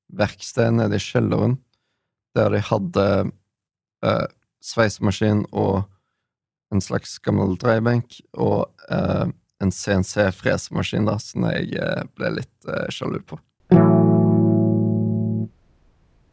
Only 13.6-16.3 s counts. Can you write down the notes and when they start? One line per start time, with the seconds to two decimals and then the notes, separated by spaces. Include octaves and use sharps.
13.71 A2 E3 F#3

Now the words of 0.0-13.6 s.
verksted nede i kjelleren, der de hadde eh, sveisemaskin og en slags gammel dreiebenk og eh, en CNC-fresemaskin, da, som jeg eh, ble litt eh, sjalu på.